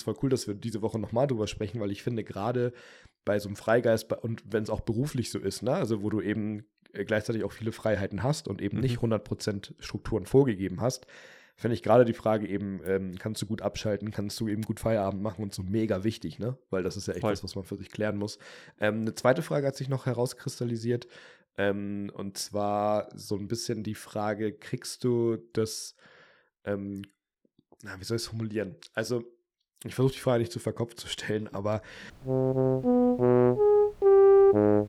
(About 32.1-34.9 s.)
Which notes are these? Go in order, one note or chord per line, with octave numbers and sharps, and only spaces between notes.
C3
C3
B3
B2
G#4
G4
G#2